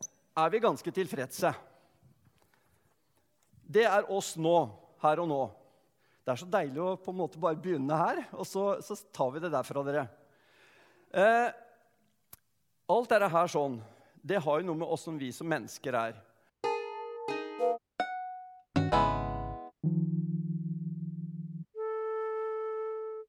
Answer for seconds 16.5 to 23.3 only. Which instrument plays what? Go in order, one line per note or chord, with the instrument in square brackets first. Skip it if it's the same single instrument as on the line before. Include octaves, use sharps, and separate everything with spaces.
[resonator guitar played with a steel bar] G#4 [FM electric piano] A#4 A5
[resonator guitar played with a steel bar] D#4 G#4
[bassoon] A#3 [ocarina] B4
[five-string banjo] F#5
[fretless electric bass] G2 D#3 C#4 [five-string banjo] F#4
[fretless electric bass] G#1 C#3 [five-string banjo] G#3 B3 E4
[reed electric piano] D#3 F3
[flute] A4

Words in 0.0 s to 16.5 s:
er vi ganske tilfredse. Det er oss nå, her og nå. Det er så deilig å på en måte bare begynne her, og så, så tar vi det derfra, dere. Eh, alt dette her sånn, det har jo noe med oss som vi som mennesker er.